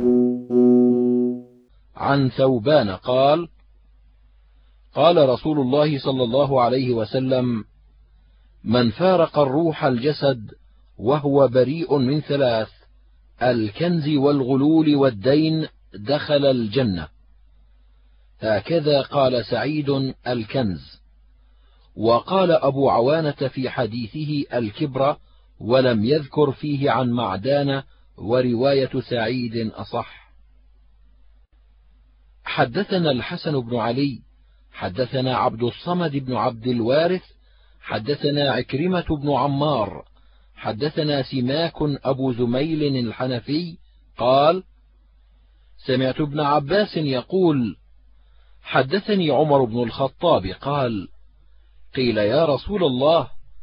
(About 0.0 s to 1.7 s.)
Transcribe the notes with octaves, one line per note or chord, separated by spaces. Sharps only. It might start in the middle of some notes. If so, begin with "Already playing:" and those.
Already playing: B2
B2
B2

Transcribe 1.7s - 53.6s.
عن ثوبان قال قال رسول الله صلى الله عليه وسلم من فارق الروح الجسد وهو بريء من ثلاث الكنز والغلول والدين دخل الجنة. هكذا قال سعيد الكنز. وقال أبو عوانة في حديثه الكبر ولم يذكر فيه عن معدان ورواية سعيد أصح. حدثنا الحسن بن علي حدثنا عبد الصمد بن عبد الوارث حدثنا عكرمة بن عمار حدثنا سماك أبو زميل الحنفي قال سمعت ابن عباس يقول حدثني عمر بن الخطاب قال قيل يا رسول الله